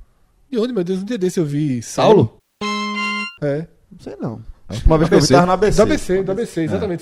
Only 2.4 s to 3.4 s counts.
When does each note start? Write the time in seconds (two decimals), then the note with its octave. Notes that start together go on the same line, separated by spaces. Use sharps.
2.61 G#3 C6 E6
2.95 C6 F6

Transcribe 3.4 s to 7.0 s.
É. Não sei não. A última vez que eu vi tava na ABC. Do ABC, do ABC, exatamente.